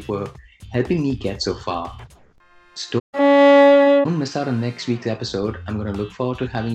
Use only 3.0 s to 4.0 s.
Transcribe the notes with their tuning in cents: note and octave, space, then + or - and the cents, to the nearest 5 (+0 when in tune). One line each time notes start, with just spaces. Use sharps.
C#4 +30